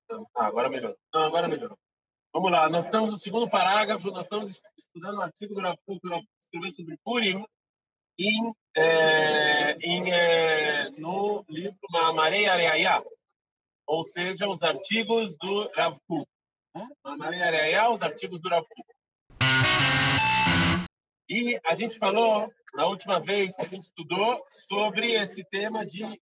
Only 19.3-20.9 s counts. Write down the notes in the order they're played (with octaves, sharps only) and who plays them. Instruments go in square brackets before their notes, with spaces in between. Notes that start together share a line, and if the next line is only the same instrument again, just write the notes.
[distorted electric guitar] C3
D#4 F#4
C#3 C4
B1 A5
F2 E3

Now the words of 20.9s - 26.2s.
E a gente falou, na última vez que a gente estudou, sobre esse tema de